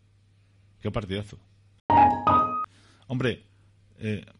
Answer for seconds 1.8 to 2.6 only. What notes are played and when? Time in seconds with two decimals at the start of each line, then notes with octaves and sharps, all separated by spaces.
1.90 A#5
1.97 G#5
2.27 D#6